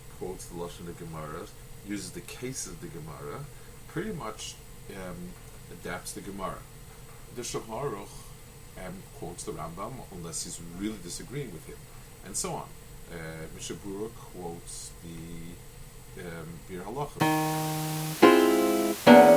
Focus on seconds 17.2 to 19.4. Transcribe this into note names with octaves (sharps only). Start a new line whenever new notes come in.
D#3
G#3 C4 E4 F4 C5
E2 A#3 B3 C#4 D4